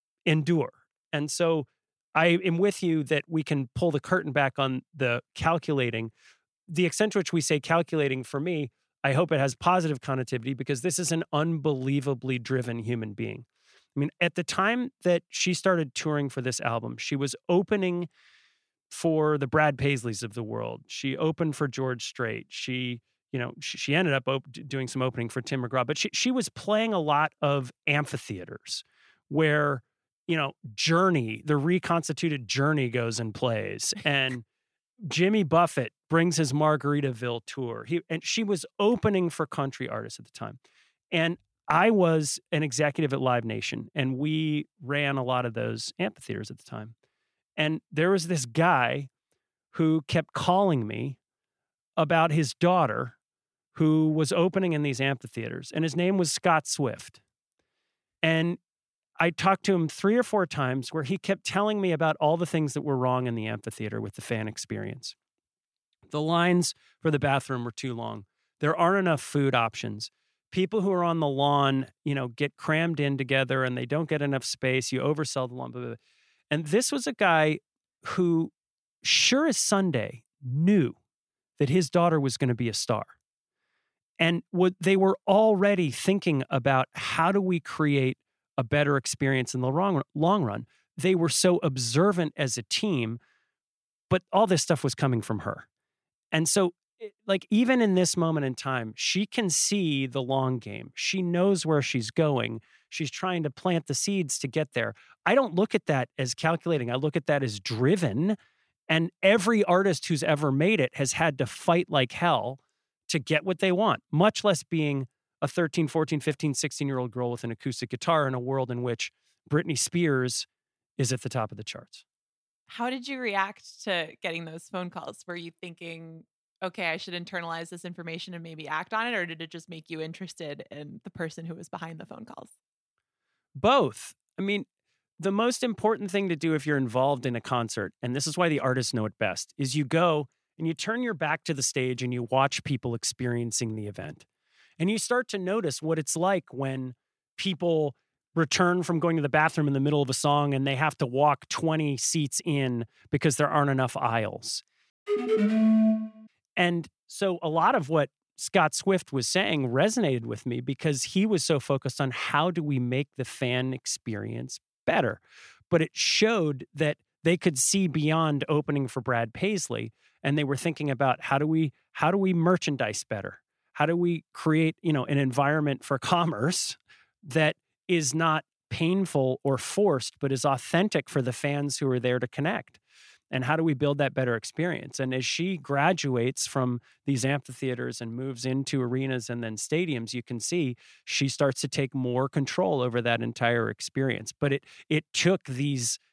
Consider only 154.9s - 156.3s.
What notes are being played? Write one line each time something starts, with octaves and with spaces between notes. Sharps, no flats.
G#4
B3
A4
G#3
A3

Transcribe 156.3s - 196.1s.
And so a lot of what Scott Swift was saying resonated with me because he was so focused on how do we make the fan experience better. But it showed that they could see beyond opening for Brad Paisley and they were thinking about how do we how do we merchandise better? How do we create, you know, an environment for commerce that is not painful or forced but is authentic for the fans who are there to connect? and how do we build that better experience and as she graduates from these amphitheaters and moves into arenas and then stadiums you can see she starts to take more control over that entire experience but it it took these